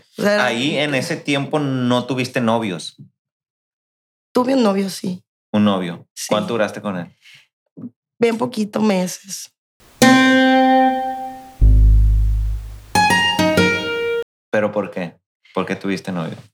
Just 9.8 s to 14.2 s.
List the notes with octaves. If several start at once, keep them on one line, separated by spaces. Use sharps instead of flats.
C4
G#1
G#5
A#5
D#4
A#4